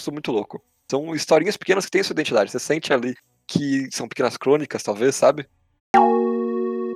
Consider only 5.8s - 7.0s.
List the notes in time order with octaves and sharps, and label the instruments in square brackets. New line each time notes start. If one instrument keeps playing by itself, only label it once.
[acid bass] A#3 [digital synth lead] F#4 [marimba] G5 G#5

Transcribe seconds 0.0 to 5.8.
isso muito louco. São historinhas pequenas que têm a sua identidade. Você sente ali que são pequenas crônicas, talvez, sabe?